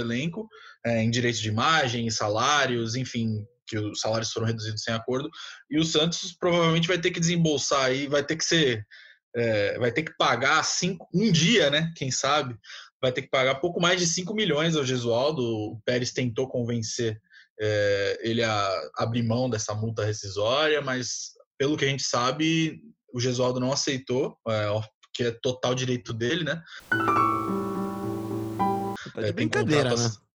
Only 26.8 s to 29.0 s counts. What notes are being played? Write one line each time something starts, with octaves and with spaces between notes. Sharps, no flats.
A2 F#6
E6
D6
A2 C#6 E6
G3
G3
A2
A2
G3 G5 B5